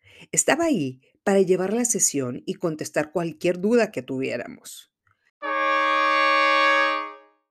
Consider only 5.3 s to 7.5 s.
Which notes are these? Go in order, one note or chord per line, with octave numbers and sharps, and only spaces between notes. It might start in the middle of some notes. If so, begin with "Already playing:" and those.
D#4 G#4 C#5 D6